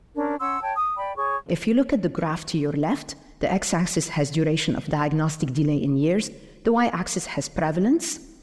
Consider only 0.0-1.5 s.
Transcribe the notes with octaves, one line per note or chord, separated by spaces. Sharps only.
C#4 D4 A#4
C#4 F#5 C6 E6
C#5 G5 A5
D#6
D5 G5 B5
G#4 C#5 C#6